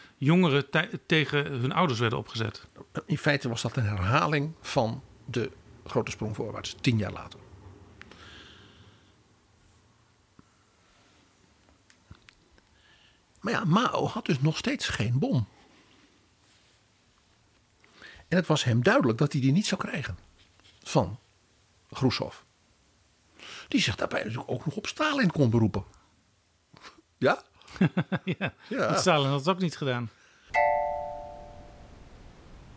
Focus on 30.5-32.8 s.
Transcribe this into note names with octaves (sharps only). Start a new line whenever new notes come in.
D5 F5 F#5 A5 B6 C7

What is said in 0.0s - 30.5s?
jongeren tegen hun ouders werden opgezet. In feite was dat een herhaling van de grote sprong voorwaarts, tien jaar later. Maar ja, Mao had dus nog steeds geen bom. En het was hem duidelijk dat hij die niet zou krijgen van Khrushchev. Die zich daarbij natuurlijk ook nog op Stalin kon beroepen. Ja? ja. Stalin had het ook niet gedaan.